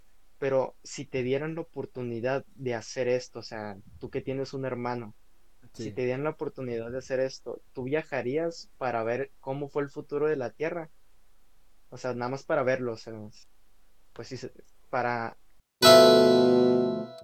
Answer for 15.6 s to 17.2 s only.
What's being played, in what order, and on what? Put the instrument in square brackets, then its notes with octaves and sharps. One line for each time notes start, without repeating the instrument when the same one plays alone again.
[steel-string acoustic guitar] D2 F3 A3 [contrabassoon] B2 [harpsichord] B4 E5 F5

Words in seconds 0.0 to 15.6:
pero si te dieran la oportunidad de hacer esto, o sea, tú que tienes un hermano, Sí. si te dieran la oportunidad de hacer esto, ¿tú viajarías para ver cómo fue el futuro de la Tierra? O sea, nada más para verlo, o sea, pues sí, para...